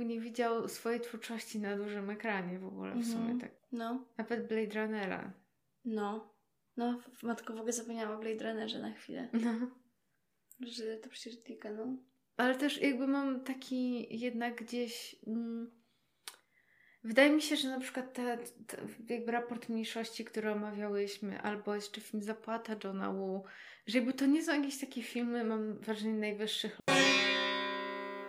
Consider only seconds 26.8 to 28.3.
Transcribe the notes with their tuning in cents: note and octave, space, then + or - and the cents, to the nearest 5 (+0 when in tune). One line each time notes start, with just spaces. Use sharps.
G3 +35 C4 +45 F#4 +0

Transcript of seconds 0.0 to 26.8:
nie widział swojej twórczości na dużym ekranie w ogóle w Mhm. sumie tak. No, Nawet Blade Runnera. no. No, matko w ogóle zapomniałam o Blade Runnerze na chwilę. No. Że to przecież Dicka, no. Ale też jakby mam taki jednak gdzieś... Mm, Wydaje mi się, że na przykład te, te, jakby raport mniejszości, który omawiałyśmy, albo jeszcze film Zapłata Johna Woo, że jakby to nie są jakieś takie filmy, mam wrażenie, najwyższych